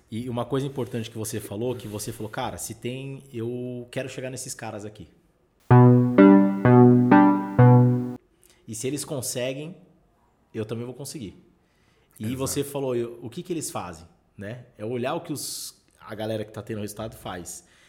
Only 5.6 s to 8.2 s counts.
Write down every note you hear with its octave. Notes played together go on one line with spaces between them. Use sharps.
B2
G3 D4
B2
G3 D4
B2